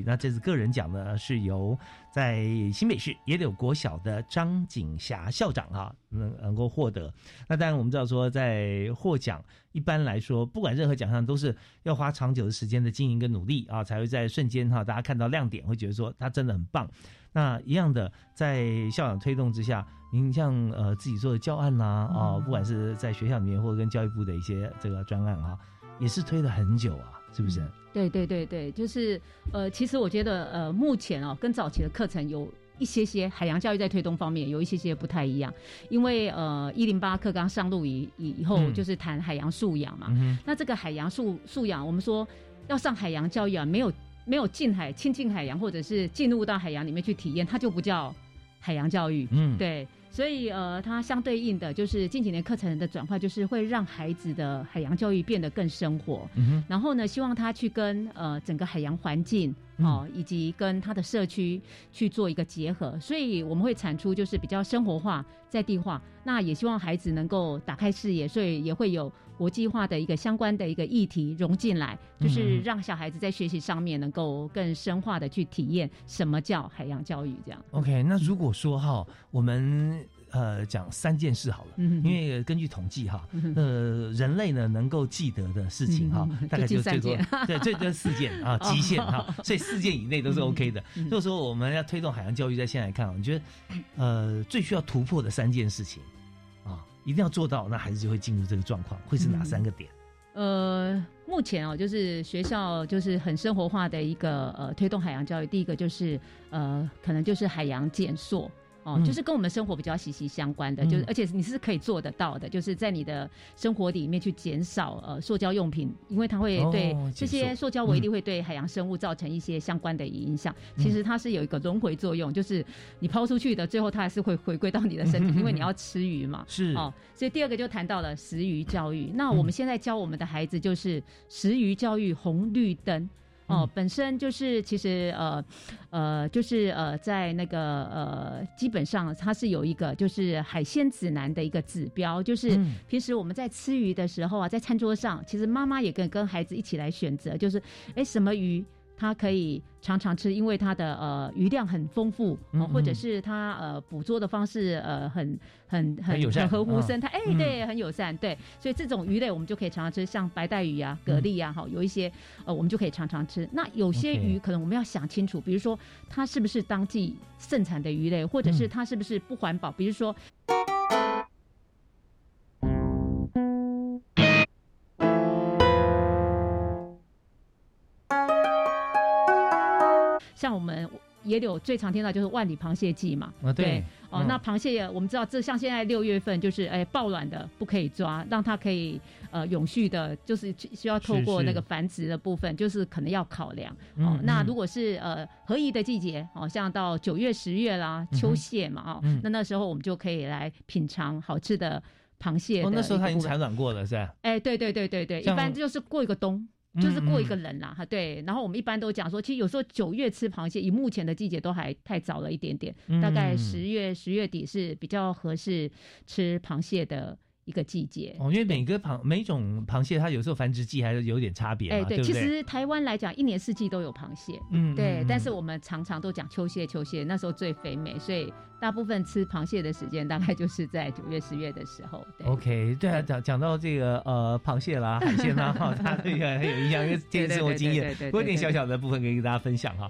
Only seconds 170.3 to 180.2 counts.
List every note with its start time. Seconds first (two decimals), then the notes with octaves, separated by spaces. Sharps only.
170.49 F#4 A#4
170.67 G4
170.90 G#3 A3 C4 B4
172.63 F#1 C2 C3
173.35 B3
174.18 A2 D#3 G#3 D#5
175.00 E3 F3 A3 E4
175.60 E2 G#2 B4
178.10 C#4
178.28 D#5
178.44 G5
178.66 C#6
178.94 G#5
179.27 F#4
179.51 E4
179.80 D#4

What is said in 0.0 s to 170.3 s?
那这次个人奖呢，是由在新北市野柳国小的张景霞校长啊，能能够获得。那当然我们知道说，在获奖一般来说，不管任何奖项，都是要花长久的时间的经营跟努力啊，才会在瞬间哈，大家看到亮点，会觉得说他真的很棒。那一样的，在校长推动之下，您像呃自己做的教案啦啊，不管是在学校里面或者跟教育部的一些这个专案啊，也是推了很久啊，是不是？对对对对，就是呃，其实我觉得呃，目前哦，跟早期的课程有一些些海洋教育在推动方面有一些些不太一样，因为呃，一零八课刚上路以以以后，嗯就是谈海洋素养嘛。嗯那这个海洋素素养，我们说要上海洋教育啊，没有没有近海亲近海洋，或者是进入到海洋里面去体验，它就不叫海洋教育。嗯，对，所以呃，它相对应的就是近几年课程的转换，就是会让孩子的海洋教育变得更生活。嗯，然后呢，希望他去跟呃整个海洋环境嗯哦，以及跟他的社区去做一个结合，所以我们会产出就是比较生活化、在地化。那也希望孩子能够打开视野，所以也会有国际化的一个相关的一个议题融进来，就是嗯让小孩子在学习上面能够更深化的去体验什么叫海洋教育，这样。OK，那如果说哈，我们呃讲三件事好了，嗯因为根据统计哈，嗯呃，人类呢能够记得的事情哈，嗯大概就最多 对，最多四件啊，极限哈，所以四件以内都是 OK 的。嗯所以说我们要推动海洋教育，在现在来看啊，你觉得呃最需要突破的三件事情啊，一定要做到，那孩子就会进入这个状况，会是哪三个点？呃，目前哦，就是学校就是很生活化的一个呃推动海洋教育。第一个就是呃，可能就是海洋减塑。哦，嗯就是跟我们生活比较息息相关的，嗯就是而且你是可以做得到的，就是在你的生活里面去减少呃塑胶用品，因为它会哦对减这些塑塑胶微粒会对海洋生物造成一些相关的影响。其实它是有一个轮回作用，就是你抛出去的，最后它还是会回归到你的身体，因为你要 吃鱼嘛。是哦，所以第二个就谈到了食鱼教育。那我们现在教我们的孩子就是食鱼教育红绿灯。哦，本身就是其实呃呃，就是呃，在那个呃，基本上它是有一个就是海鲜指南的一个指标，就是嗯。平时我们在吃鱼的时候啊，在餐桌上，其实妈妈也跟跟孩子一起来选择，就是哎什么鱼它可以常常吃，因为它的呃鱼量很丰富，或者嗯。是它呃捕捉的方式呃很很很友善合乎嗯生态，哎、嗯。对，很友善，对，所以这种鱼类我们就可以常常吃，像白带鱼啊、蛤蜊啊，哈、有一些呃我们就可以常常吃。那有些鱼可能我们要想清楚，比如说它是不是当季盛产的鱼类，或者是嗯它是不是不环保，比如说